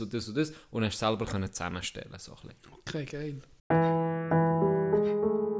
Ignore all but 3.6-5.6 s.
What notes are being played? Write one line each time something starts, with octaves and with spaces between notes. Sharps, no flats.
E3
E3
G3
G#3
A3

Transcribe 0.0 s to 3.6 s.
und das und das und hast selber können zusammenstellen so ein bisschen. Okay, geil.